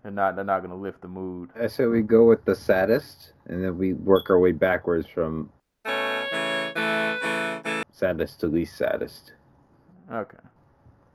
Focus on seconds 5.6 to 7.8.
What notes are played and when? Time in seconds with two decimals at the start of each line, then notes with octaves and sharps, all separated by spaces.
5.86 B2 A3 C#4 C#5
6.31 C#3 E3 A3
6.75 C#3 E3 A3 B4
7.20 C#3 E3 A3
7.64 C#3 E3 A3 A4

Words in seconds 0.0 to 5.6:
They're not. They're not going to lift the mood. I say we go with the saddest, and then we work our way backwards from